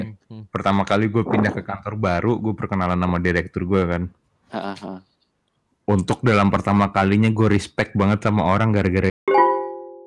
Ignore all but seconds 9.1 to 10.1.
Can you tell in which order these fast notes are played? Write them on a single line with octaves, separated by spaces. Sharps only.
G4 C5 G#5 F4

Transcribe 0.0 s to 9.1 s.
iya. Hmm. pertama kali gue pindah ke kantor baru, gue perkenalan sama direktur gue kan. Ha, ha, ha. Untuk dalam pertama kalinya gue respect banget sama orang gara-gara